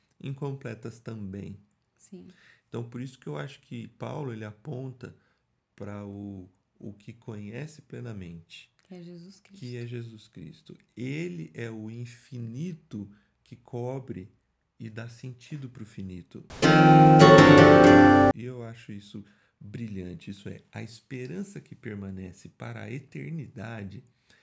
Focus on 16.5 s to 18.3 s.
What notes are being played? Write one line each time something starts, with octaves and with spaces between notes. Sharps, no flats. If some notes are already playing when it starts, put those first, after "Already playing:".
D#3 F3 C4
A2 F3 F#3 F#4 A4
G2 D3 E3 A4 C5 A#5
C3 F3 G4 F#5
G2 D5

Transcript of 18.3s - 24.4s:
E eu acho isso brilhante. Isso é, a esperança que permanece para a eternidade